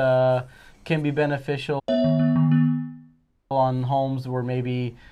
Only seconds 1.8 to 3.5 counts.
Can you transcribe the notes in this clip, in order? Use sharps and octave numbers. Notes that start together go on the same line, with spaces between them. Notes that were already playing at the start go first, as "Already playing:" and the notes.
B3 C#5 E5
D#3
B3
D#3
B3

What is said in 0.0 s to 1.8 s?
uh, can be beneficial